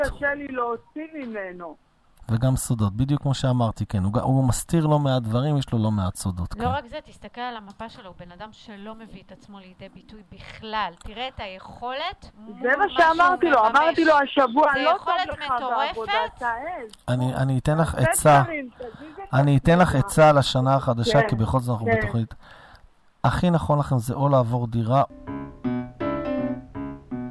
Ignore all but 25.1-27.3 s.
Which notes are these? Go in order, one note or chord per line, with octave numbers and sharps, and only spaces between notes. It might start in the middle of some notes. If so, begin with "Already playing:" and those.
Already playing: C4 D4
C#2
B2
C#2 D4 E4
C4 D4
B2
C#2
B2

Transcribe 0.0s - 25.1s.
ומאוד קשה לי להוציא ממנו. וגם סודות, בדיוק כמו שאמרתי, כן. הוא, הוא מסתיר לא מעט דברים, יש לו לא מעט סודות. לא כן. רק זה, תסתכל על המפה שלו, הוא בן אדם שלא מביא את עצמו לידי ביטוי בכלל. תראה את היכולת מול זה מה שהוא שאמרתי לו, מממש. אמרתי לו השבוע, זה לא טוב לך מטורפת. בעבודה, תעז. אני, אני אתן לך עצה, אני אתן לך. עצה לשנה החדשה, כן, כי בכל זאת אנחנו כן. בתוכנית. הכי נכון לכם זה או לעבור דירה,